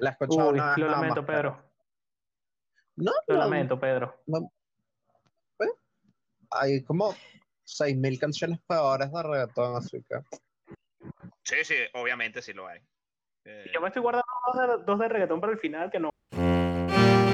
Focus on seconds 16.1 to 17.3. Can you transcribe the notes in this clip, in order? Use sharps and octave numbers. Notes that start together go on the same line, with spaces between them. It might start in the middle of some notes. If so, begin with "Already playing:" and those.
F2
A#2 G3 G4